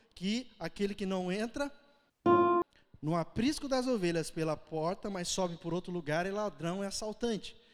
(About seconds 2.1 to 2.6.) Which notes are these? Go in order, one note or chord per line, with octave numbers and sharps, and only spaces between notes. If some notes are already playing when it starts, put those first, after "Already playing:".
F4